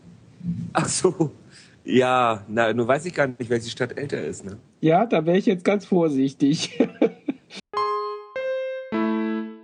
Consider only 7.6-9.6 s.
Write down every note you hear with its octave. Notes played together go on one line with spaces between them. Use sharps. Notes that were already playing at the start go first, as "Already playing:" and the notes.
G#4 C6
C5
A3 E4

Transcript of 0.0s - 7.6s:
Ach so. Ja, na, nur weiß ich gar nicht, welche Stadt älter ist, ne? Ja, da wäre ich jetzt ganz vorsichtig.